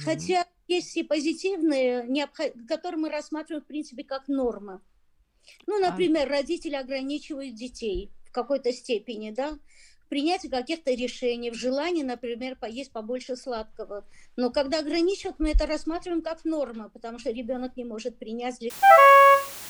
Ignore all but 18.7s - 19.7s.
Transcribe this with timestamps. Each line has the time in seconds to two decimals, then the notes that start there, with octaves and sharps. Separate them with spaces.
18.83 G5
18.90 E5
18.97 C#5